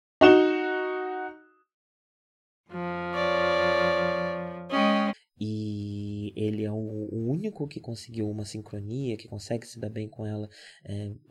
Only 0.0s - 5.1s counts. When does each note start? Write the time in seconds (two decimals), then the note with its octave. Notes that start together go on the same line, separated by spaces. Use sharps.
0.21 D#4 F#4 E7 G7
2.69 F2 F3
3.14 C#5 D5
4.71 G#3 C#4 D#5 G5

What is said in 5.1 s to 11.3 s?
e ele é o, único que conseguiu uma sincronia, que consegue se dar bem com ela, é,